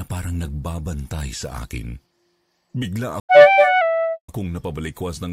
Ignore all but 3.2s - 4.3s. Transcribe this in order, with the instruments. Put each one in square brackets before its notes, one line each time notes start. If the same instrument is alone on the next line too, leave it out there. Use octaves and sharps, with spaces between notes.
[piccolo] F#5
[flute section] D5
[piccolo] G5
[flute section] D5
[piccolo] F#5
E5